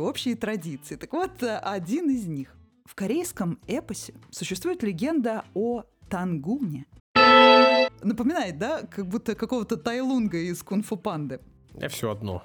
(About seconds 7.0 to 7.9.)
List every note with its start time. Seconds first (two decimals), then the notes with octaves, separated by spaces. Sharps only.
7.16 B3 A4 C5 E5